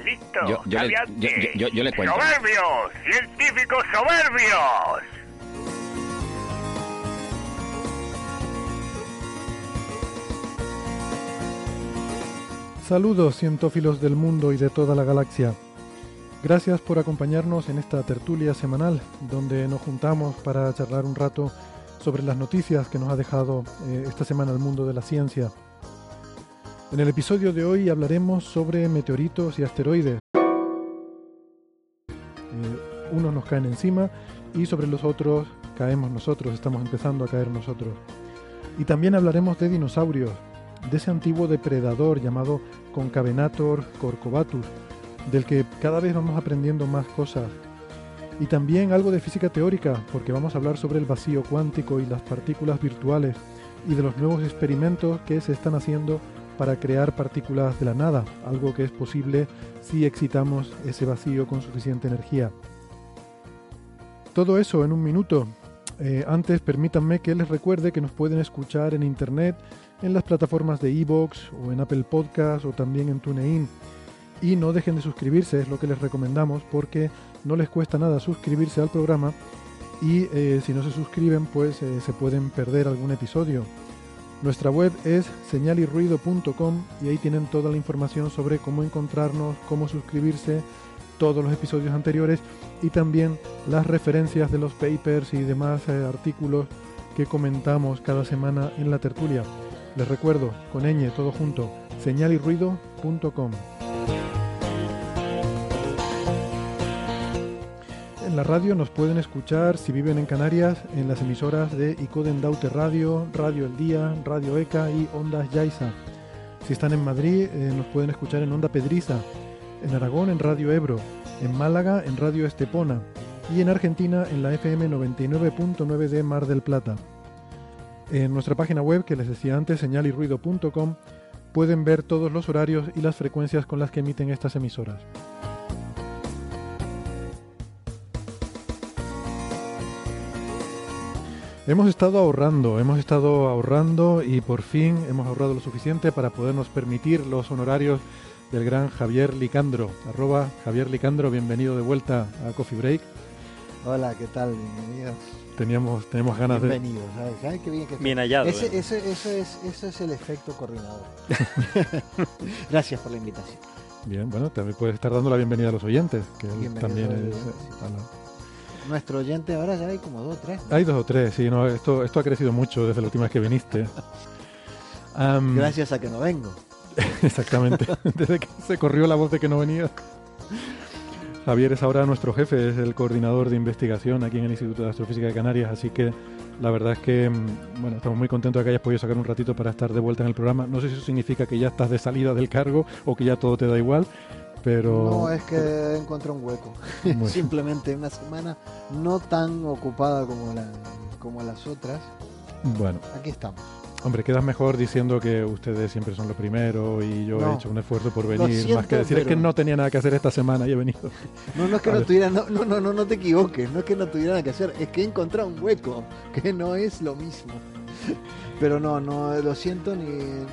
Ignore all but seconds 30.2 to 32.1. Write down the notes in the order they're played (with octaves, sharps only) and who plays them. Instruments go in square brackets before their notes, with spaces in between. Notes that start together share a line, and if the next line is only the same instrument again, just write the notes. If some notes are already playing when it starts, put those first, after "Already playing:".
[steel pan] E4 F#4 C5 D5 C#6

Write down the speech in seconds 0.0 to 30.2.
¿Listo? Yo- yo ¿Qué le- había yo- antes? yo- yo le cuento. ¡Soberbios! ¡Científicos soberbios! Saludos cientófilos del mundo y de toda la galaxia. Gracias por acompañarnos en esta tertulia semanal donde nos juntamos para charlar un rato sobre las noticias que nos ha dejado eh, esta semana el mundo de la ciencia. En el episodio de hoy hablaremos sobre meteoritos y asteroides.